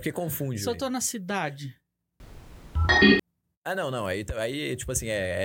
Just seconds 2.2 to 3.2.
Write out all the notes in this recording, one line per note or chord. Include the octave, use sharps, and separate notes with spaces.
E2
F#5 G#5 A#6
G#3 C#4 G4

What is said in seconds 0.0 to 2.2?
porque confunde. Se eu velho. tô na cidade.